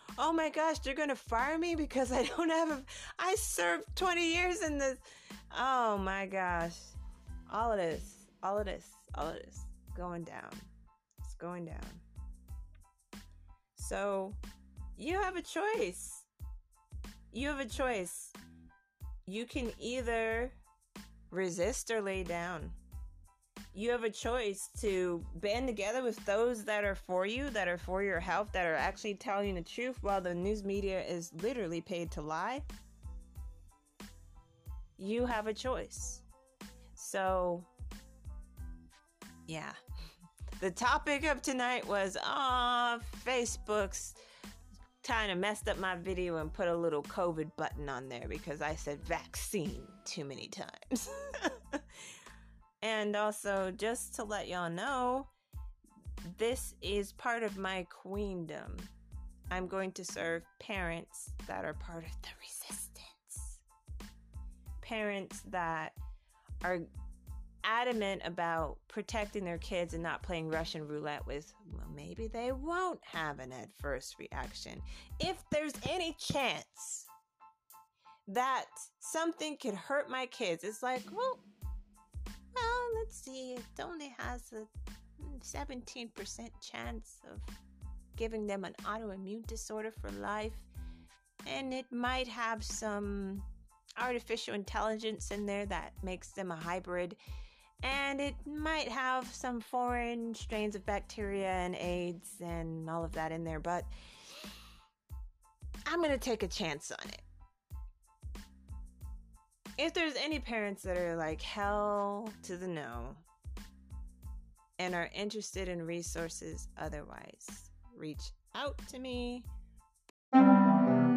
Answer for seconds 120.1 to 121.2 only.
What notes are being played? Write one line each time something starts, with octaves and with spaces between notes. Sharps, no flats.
C4
G3 B3
E3
C3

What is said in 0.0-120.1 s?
Oh my gosh, they're gonna fire me because I don't have a. I served 20 years in this. Oh my gosh. All of this, all of this, all of this going down. It's going down. So you have a choice. You have a choice. You can either resist or lay down. You have a choice to band together with those that are for you, that are for your health, that are actually telling the truth while the news media is literally paid to lie. You have a choice. So, yeah. The topic of tonight was ah, Facebook's kind of messed up my video and put a little COVID button on there because I said vaccine too many times. and also, just to let y'all know, this is part of my queendom. I'm going to serve parents that are part of the resistance. Parents that are adamant about protecting their kids and not playing Russian roulette with, well, maybe they won't have an adverse reaction. If there's any chance that something could hurt my kids, it's like, well, well, let's see, it only has a 17% chance of giving them an autoimmune disorder for life. And it might have some artificial intelligence in there that makes them a hybrid and it might have some foreign strains of bacteria and AIDS and all of that in there, but I'm going to take a chance on it. If there's any parents that are like hell to the no and are interested in resources otherwise, reach out to me